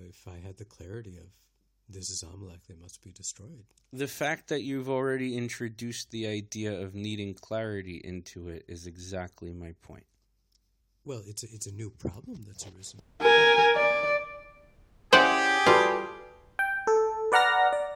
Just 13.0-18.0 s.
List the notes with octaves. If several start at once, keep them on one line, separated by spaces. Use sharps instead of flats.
A#4 G#5
D5
C#4 E4 G4 G#4 C5 D5 F#5 G5
G3 F4 F#4 A4 B4
G5
A4
B4 D5 F#5 A#5 F6 A#6
D5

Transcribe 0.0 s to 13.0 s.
if I had the clarity of this is Amalek, they must be destroyed. The fact that you've already introduced the idea of needing clarity into it is exactly my point. Well, it's a, it's a new problem that's arisen